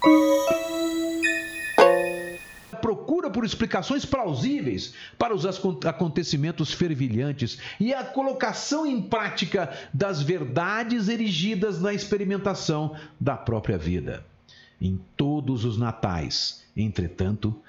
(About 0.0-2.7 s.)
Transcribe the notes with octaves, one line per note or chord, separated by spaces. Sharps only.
D#4 C#5 B5
E4 E5
A6 A#6 D#7
F3 B4 C#5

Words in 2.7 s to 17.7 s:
procura por explicações plausíveis para os acontecimentos fervilhantes e a colocação em prática das verdades erigidas na experimentação da própria vida. Em todos os natais, entretanto,